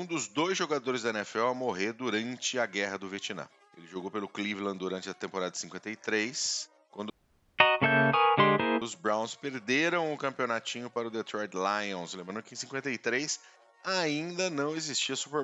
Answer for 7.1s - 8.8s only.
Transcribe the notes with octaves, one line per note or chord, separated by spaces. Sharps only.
F#4 D#5 A#5
C#3 A#3 A4 E5 G6
A#4 B4 G#5 C#6 D#6
D3 G#3 G4 C6
A#3 E4 G#4 A#4 C5